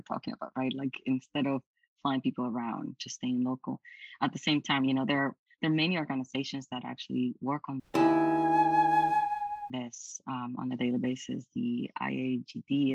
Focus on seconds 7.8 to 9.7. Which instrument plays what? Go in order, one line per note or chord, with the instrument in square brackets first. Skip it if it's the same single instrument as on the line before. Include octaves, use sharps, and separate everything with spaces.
[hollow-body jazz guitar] D#2 E4 [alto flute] G#5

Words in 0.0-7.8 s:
talking about, right? Like instead of flying people around, just staying local. At the same time, you know, there there are many organizations that actually work on